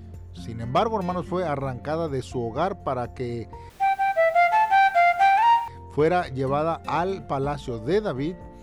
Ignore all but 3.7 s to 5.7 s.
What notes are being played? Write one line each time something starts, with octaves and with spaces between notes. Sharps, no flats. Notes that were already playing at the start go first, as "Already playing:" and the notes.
G5
G5
E5
F5
A5
G5
F5
G5
A5
A#5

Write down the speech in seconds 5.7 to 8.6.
fuera llevada al palacio de David,